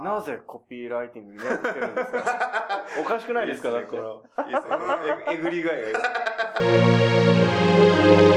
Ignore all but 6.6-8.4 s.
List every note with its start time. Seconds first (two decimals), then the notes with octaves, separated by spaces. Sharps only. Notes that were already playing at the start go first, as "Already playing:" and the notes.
Already playing: A#2 F3 A#4 C#5
6.83 A#4 C#5
7.27 G2 F3 G#4 C5
7.74 D#4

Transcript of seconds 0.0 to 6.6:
なぜコピーライティングに目をつけるんですか？おかしくないですか？だって。いいですねええぐりがいがいいですね